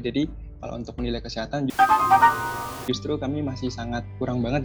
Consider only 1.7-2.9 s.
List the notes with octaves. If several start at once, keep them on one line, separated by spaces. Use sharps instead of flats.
G5 D#6 G6
A5 C6 D#6
C6 D#6
G5 A#5 D6
A#5 D6 F#6